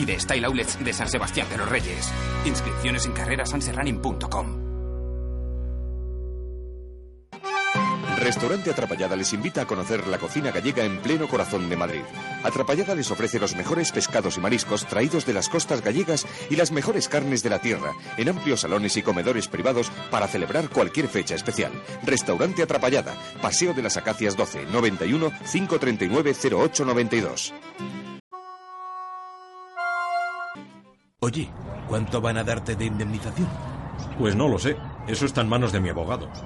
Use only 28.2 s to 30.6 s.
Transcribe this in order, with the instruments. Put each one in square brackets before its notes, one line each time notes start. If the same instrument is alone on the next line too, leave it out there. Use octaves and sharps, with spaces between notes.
[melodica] F#4
[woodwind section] F5 C6 F6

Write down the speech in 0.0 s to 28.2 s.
de Style Outlets de San Sebastián de los Reyes. Inscripciones en carrerasanserranin.com. Restaurante Atrapallada les invita a conocer la cocina gallega en pleno corazón de Madrid. Atrapallada les ofrece los mejores pescados y mariscos traídos de las costas gallegas y las mejores carnes de la tierra, en amplios salones y comedores privados para celebrar cualquier fecha especial. Restaurante Atrapallada, Paseo de las Acacias 12, 91 539 0892.